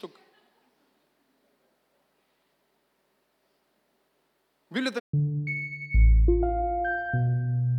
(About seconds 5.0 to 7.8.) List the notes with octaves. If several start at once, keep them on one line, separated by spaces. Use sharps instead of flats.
D3
C#7
A1
F4
F5
G6
B2